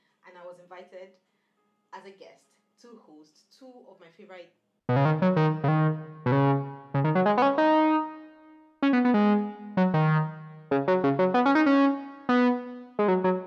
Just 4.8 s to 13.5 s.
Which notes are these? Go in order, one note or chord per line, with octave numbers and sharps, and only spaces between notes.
B2
C#3
D#3
F#3
D#3
C#3
D#3
B2
C#3
C#3
D#3
F#3
G#3
B3
C#4
D#4
C#4
B3
B3
G#3
F#3
D#3
C#3
F#3
C#3
F#3
B3
C#4
D#4
C#4
B3
G#3
F#3
F#3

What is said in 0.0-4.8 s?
And I was invited as a guest to host two of my favorite